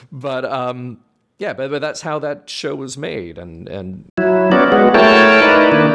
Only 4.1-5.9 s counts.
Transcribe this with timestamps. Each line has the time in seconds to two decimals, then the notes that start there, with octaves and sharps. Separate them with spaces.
4.18 F#3 E4
4.52 B3 C#4 F#4 D5
4.72 G#3 B3 F#4
4.94 A3 E4 A#4 C#5 G5 A5
5.42 D#4 E4 A#4 B4 D5
5.72 D#3 A#3 D4